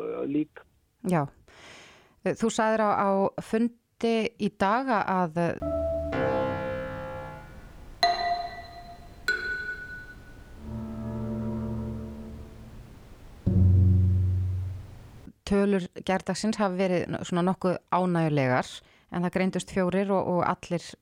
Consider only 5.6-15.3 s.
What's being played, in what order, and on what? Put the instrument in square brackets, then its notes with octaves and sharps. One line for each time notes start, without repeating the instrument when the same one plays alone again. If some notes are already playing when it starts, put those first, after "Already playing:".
[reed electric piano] D#2 D4 E5
[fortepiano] C2 [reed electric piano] G2 D#3 C5
[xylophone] F5
F#6
[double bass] D2 A#2
[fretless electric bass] F#2 A#2 F#3